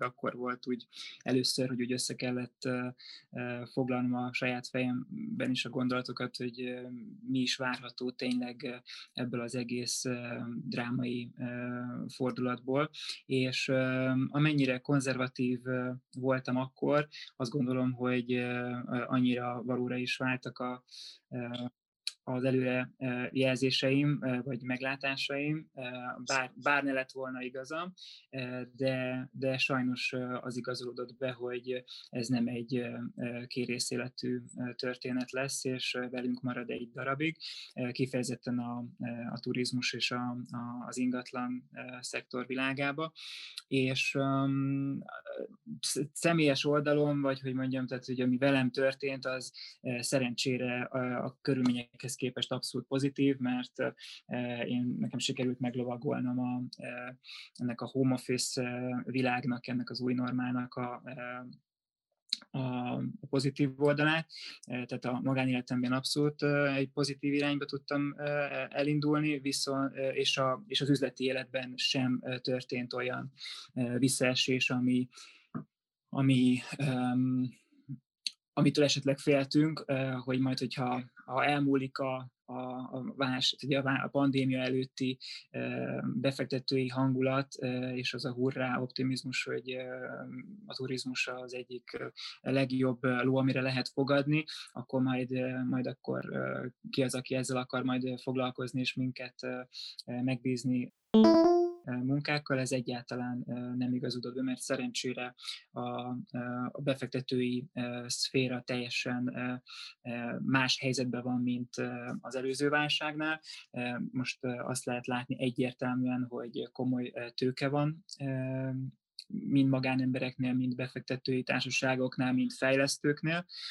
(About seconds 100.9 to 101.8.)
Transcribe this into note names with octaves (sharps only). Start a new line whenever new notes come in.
A3
E4
E4
F4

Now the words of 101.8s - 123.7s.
munkákkal, ez egyáltalán nem igazodott be, mert szerencsére a, a befektetői szféra teljesen más helyzetben van, mint az előző válságnál, válságnál. Most azt lehet látni egyértelműen, hogy komoly tőke van mind magánembereknél, mind befektetői társaságoknál, mind fejlesztőknél,